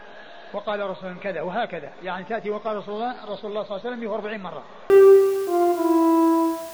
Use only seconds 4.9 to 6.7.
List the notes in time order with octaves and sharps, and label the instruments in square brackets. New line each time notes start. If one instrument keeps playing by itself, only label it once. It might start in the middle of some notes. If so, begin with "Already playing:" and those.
Already playing: [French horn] G4
F4
E4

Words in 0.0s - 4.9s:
وقال رسول الله كذا وهكذا. يعني تأتي وقال رسول الله رسول الله صلى الله عليه وسلم 140 مرة